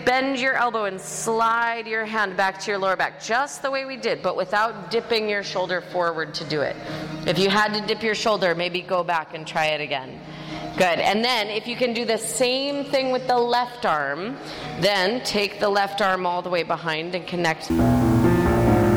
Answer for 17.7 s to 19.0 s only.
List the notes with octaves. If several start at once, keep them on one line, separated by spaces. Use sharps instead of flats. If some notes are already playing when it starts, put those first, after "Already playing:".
Already playing: E2 E3
B1
A2
F3
A#1
G#2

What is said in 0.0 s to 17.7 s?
bend your elbow and slide your hand back to your lower back, just the way we did, but without dipping your shoulder forward to do it. If you had to dip your shoulder, maybe go back and try it again. Good. And then, if you can do the same thing with the left arm, then take the left arm all the way behind and connect